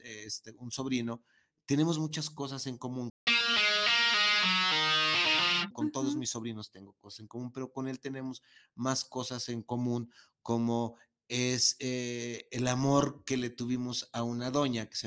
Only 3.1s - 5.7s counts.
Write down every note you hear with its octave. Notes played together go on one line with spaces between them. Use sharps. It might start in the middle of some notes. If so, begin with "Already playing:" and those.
A#3
G#3
A#3
G#3
F#3
D#3
F3
D#3
F3